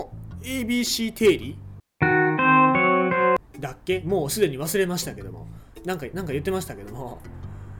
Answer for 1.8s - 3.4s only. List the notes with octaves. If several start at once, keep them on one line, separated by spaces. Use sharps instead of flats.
D#3 F#4
C4 C5
F#3 C#5
F#3 C5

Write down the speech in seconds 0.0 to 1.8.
ABC 定理